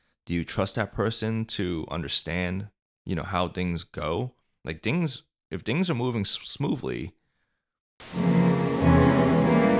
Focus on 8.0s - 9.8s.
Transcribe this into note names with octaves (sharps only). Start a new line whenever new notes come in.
F2 C#3 E3 A#3
E2 C3 E3 G#3 C#4
E3 G3 A#3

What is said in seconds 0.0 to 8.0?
Do you trust that person to understand, you know, how things go? Like things if things are moving smoothly,